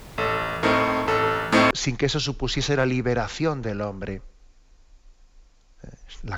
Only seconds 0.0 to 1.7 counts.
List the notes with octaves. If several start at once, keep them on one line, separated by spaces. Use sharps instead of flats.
A1 A4
A2 A3 C4 D#4 A#4
A1 A4
A2 A3 C4 D#4